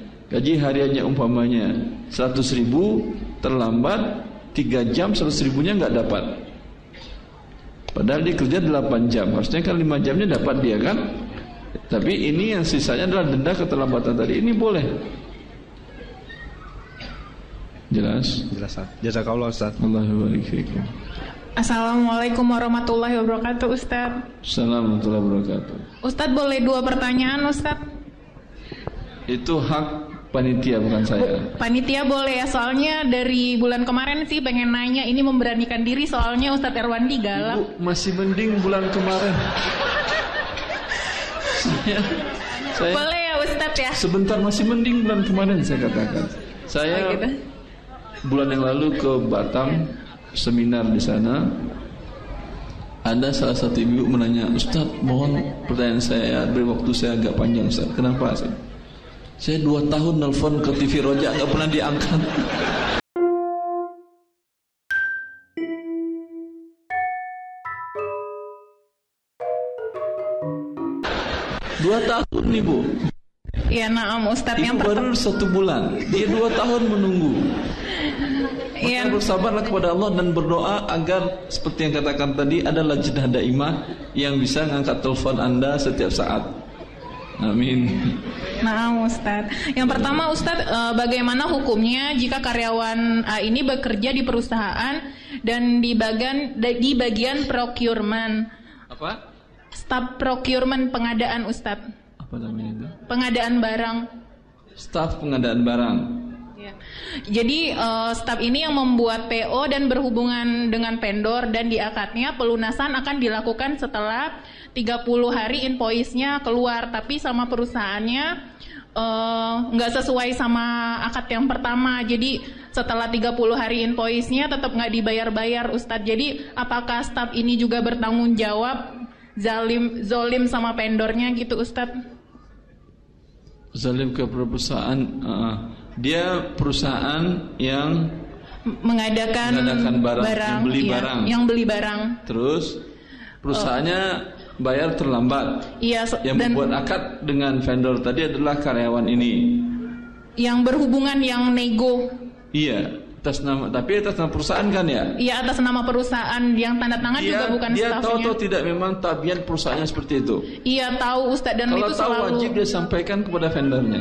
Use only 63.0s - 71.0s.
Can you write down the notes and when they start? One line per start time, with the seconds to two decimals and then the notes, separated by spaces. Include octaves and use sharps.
63.16 F4
64.91 G6
65.57 E4
66.90 F#5 A6 C#7
67.65 B5 E6 A6 B6
67.95 G#4 D5 B5 D#6 E7
69.40 B4 D#5 F5
69.78 A4
69.94 F#4 D#5 C#6
70.18 F#4 D#5
70.42 D#3 D4
70.77 C#4 E4 F#4